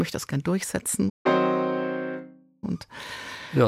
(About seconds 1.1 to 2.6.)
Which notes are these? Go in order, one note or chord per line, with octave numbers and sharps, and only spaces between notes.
D#3 F#3 C4 D#4 C5 C#5